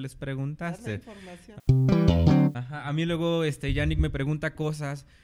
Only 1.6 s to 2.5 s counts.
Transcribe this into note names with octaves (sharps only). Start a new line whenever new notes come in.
C3
E3 G3
E2
D3 F#3 C4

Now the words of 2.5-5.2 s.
Ajá. A mí luego este Yannick me pregunta cosas